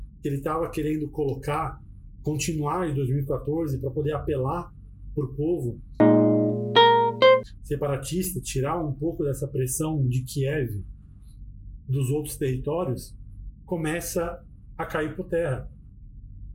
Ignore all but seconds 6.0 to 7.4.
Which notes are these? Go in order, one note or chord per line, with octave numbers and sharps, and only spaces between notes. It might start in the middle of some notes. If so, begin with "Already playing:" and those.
Already playing: A#2 G#3 D#4
A#4
C5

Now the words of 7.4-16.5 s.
separatista, tirar um pouco dessa pressão de Kiev dos outros territórios, começa a cair por terra.